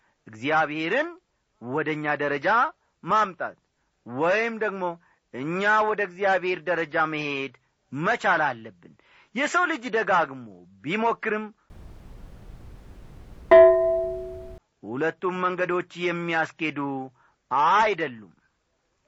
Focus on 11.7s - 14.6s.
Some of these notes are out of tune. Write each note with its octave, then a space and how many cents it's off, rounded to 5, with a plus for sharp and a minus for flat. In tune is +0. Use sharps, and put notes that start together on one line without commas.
F#4 +0 E5 -5